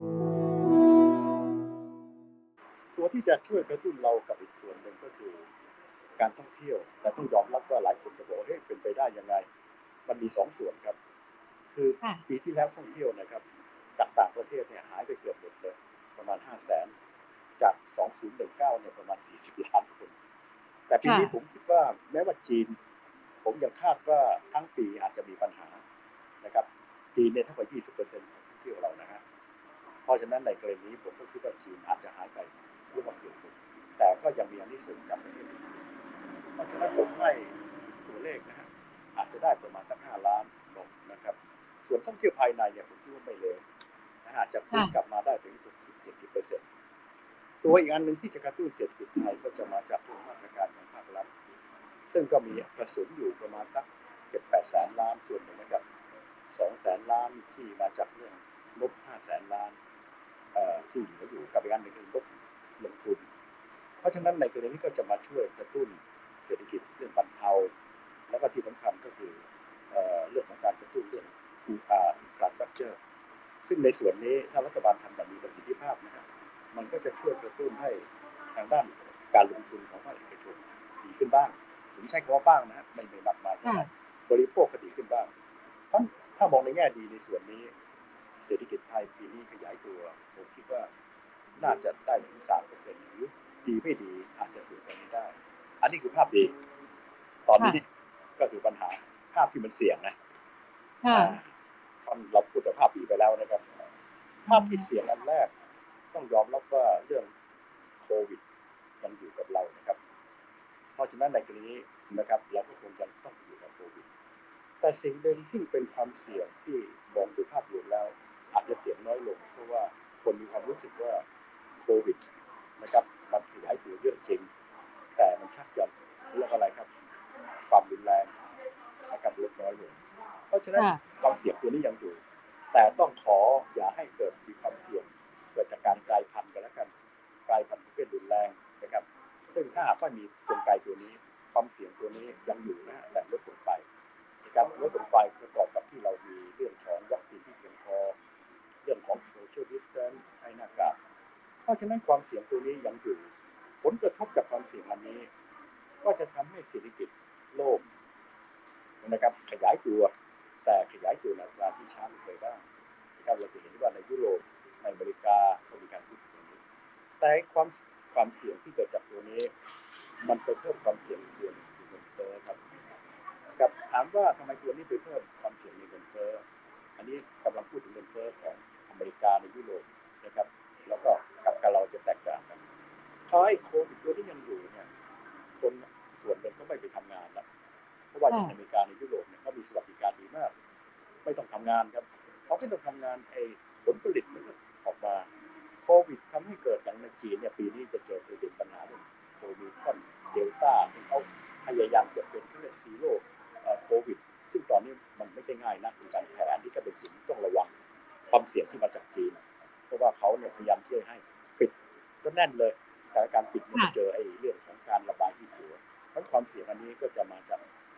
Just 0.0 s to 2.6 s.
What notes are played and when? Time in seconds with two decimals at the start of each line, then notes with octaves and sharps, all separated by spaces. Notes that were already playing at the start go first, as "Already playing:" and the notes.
Already playing: A2 E3
0.21 F#4
0.64 B2 E4